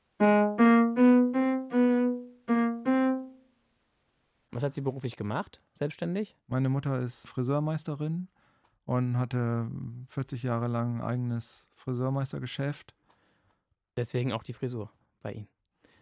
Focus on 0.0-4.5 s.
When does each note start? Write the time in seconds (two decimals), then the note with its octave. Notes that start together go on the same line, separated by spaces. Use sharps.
0.20 G#3
0.59 A#3
0.96 B3
1.34 C4
1.72 B3
2.48 A#3
2.86 C4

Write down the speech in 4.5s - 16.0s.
Was hat sie beruflich gemacht? Selbstständig? Meine Mutter ist Friseurmeisterin und hatte 40 Jahre lang ein eigenes Friseurmeistergeschäft. Deswegen auch die Frisur bei Ihnen.